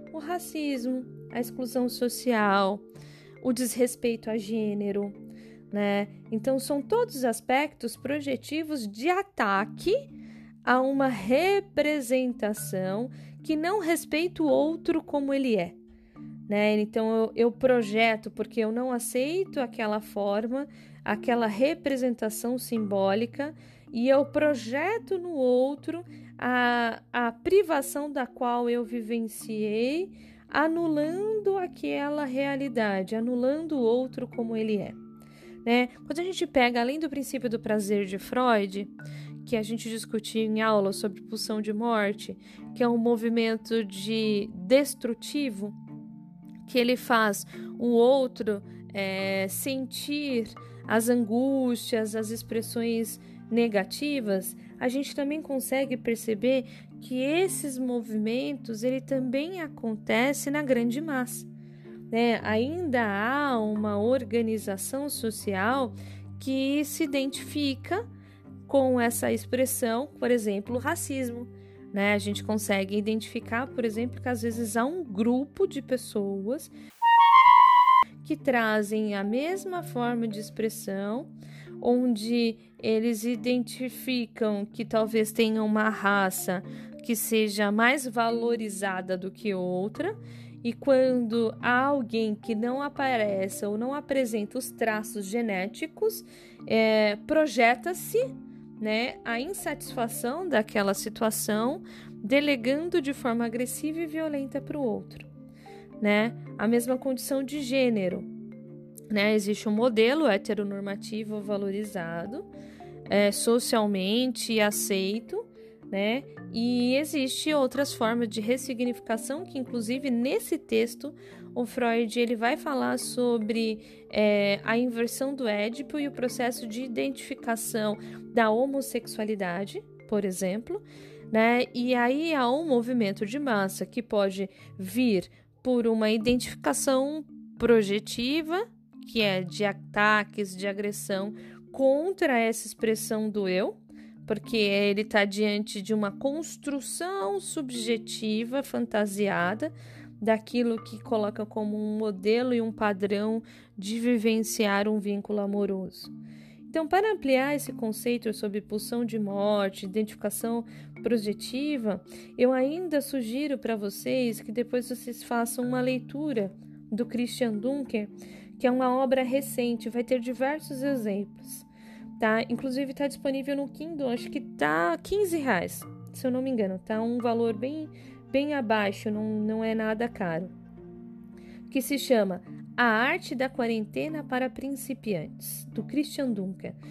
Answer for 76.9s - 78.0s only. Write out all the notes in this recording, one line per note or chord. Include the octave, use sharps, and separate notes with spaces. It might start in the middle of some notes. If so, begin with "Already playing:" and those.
A#5
C#6
C6
B5
C6